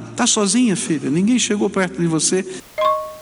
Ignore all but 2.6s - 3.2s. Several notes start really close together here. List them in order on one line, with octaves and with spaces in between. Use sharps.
D#5 C6 C#6